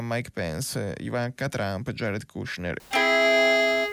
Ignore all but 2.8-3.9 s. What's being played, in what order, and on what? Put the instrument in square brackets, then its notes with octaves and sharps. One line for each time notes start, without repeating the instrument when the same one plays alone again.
[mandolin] C4 E4 [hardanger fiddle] G#4